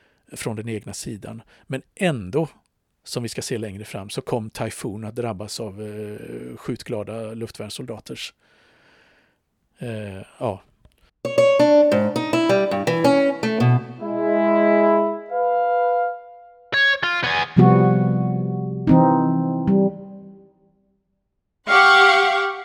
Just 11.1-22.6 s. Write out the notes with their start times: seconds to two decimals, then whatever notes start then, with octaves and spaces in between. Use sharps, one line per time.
11.25 C#5
11.38 C#5
11.59 D4
11.92 G#2
12.16 D#4
12.33 E4
12.49 G3
12.71 G2
12.87 E3
13.04 C#4
13.43 A3
13.60 B2
14.01 G#3 E4
15.31 B4 F5
16.74 C#5
17.04 F4
17.24 B3 G#5
17.57 C3 F3 G3 B3 F#4
18.87 E3 C4 D#4
19.68 G3
21.68 G4 F5 F#5 C#6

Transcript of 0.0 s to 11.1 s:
från den egna sidan. Men ändå, som vi ska se längre fram, så kom Typhoon att drabbas av eh, skjutglada luftvärnssoldaters eh, ja,